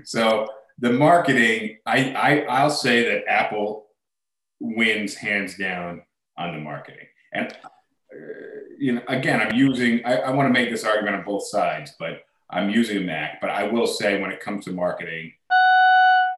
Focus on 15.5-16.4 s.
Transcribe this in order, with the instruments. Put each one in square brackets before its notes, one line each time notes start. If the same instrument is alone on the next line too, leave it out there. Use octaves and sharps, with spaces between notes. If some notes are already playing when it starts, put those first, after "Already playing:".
[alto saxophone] F#5